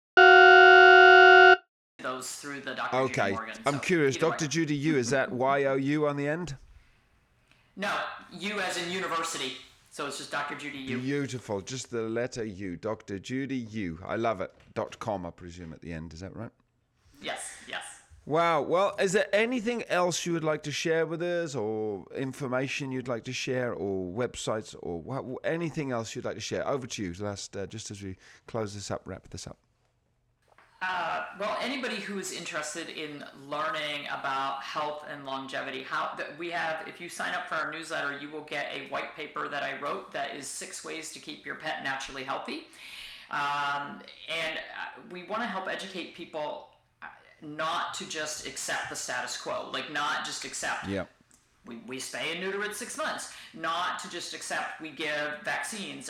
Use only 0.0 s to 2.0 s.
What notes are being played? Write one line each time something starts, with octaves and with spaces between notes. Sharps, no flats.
F#4 F5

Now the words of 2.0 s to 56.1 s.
those through the Dr. Judy okay. Morgan. I'm curious. either way. Dr. Judy U, is that Y O U on the end? No, U as in university. So it's just Dr. Judy U. Beautiful. Just the letter U. Dr. Judy U. I love it. Dot com, I presume, at the end. Is that right? Yes, yes. Wow. Well, is there anything else you would like to share with us, or information you'd like to share, or websites, or anything else you'd like to share? Over to you, last, uh, just as we close this up, wrap this up. Well, anybody who is interested in learning about health and longevity, how that we have, if you sign up for our newsletter, you will get a white paper that I wrote that is six ways to keep your pet naturally healthy. Um, and uh, we want to help educate people uh, not to just accept the status quo, like not just accept Yeah. We, we spay and neuter at six months. Not to just accept we give vaccines